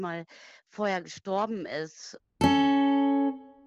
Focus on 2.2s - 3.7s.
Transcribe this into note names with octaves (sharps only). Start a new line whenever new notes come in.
C#4 A4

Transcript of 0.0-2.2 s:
mal, vorher gestorben ist.